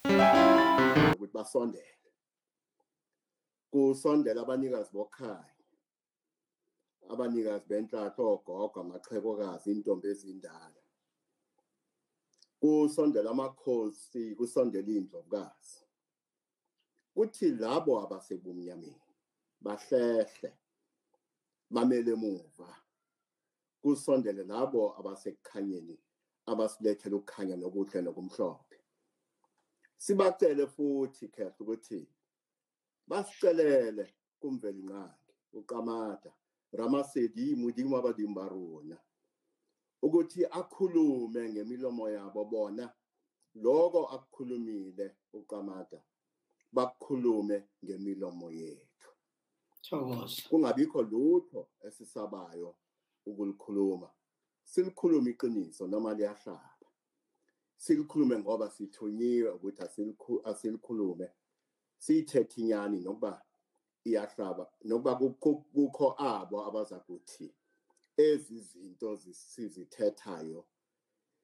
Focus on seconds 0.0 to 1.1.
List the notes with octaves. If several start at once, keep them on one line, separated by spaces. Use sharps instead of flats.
G3 C#4
E5 G5 G#5
C#4 E4 F4
B5 A6
C3
A#1 D3 D#3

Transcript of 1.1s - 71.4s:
ukuthi basondele. Kusondela abanikazi bokhaya abanikazi benhlatho ogogo amaxhekokazi intombi ezindala. Kusondela amakhosi kusondela indlovukazi kuthi labo abasebumnyameni bahlehle bamele emuva. Kusondele labo abasekukhanyeni abasilethela ukukhanya nokuhle nokumhlophe. Sibacele futhi khehla ukuthi basicelele kumveli nqangi uqamata ramasedi modimo wa badimo ba rona ukuthi akhulume ngemilomo yabo bona. Lokho akukhulumile uqamata bakukhulume ngemilomo yethu. Thokoza. Kungabikho lutho esisabayo ukulikhuluma. Silikhulume iqiniso noma liyahlaba. Silikhulume ngoba sithunyiwe ukuthi asilikhulume. Siyithethe inyani nokuba iyahlaba nokuba kukho abo abaza kuthi ezi zinto sizithethayo